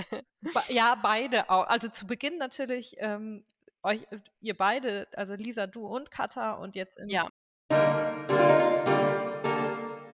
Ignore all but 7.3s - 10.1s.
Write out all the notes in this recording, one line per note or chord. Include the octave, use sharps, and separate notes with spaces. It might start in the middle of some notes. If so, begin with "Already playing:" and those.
D3 G3 A#3 D#4
D3 G3 A#3 G4
F4
D#4
F4
D3 G3 A#3 G4
D3 G3 A#3 A4